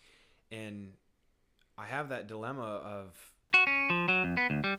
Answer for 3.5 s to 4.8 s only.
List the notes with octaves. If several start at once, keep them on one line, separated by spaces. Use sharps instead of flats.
F#4
C#4
F3
F#3
F2
B3
D2
G3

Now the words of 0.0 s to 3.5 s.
and I have that dilemma of